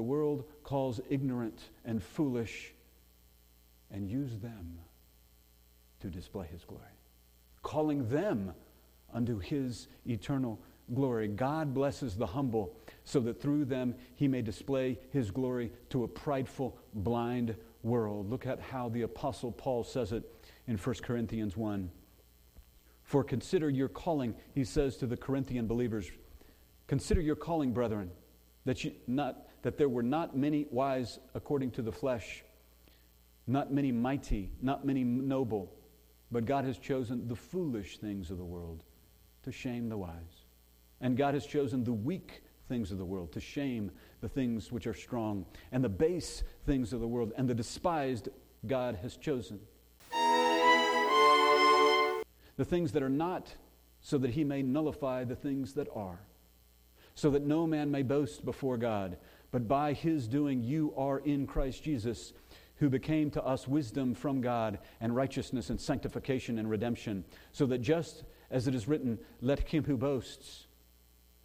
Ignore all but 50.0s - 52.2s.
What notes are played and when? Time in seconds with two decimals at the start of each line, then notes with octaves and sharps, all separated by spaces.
50.14 B3 E4 G#4 A#5
50.61 B5
51.09 D4 F#4 A4 C6
51.56 C6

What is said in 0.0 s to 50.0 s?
world calls ignorant and foolish and use them to display his glory, calling them unto his eternal glory. God blesses the humble so that through them he may display his glory to a prideful, blind world. Look at how the Apostle Paul says it in 1 Corinthians 1. For consider your calling, he says to the Corinthian believers, consider your calling, brethren, that, you, not, that there were not many wise according to the flesh, not many mighty, not many noble, but God has chosen the foolish things of the world to shame the wise. And God has chosen the weak things of the world to shame the things which are strong, and the base things of the world, and the despised God has chosen.